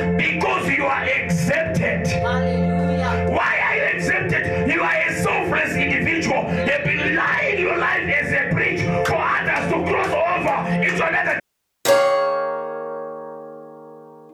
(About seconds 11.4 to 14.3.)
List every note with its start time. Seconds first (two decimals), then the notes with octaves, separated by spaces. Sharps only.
11.85 D#3 A#3 G#4 C#5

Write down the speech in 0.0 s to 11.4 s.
because you are exempted. Hallelujah. Why exempted? You are a selfless individual. You've been lying your life as a bridge for others to cross over into another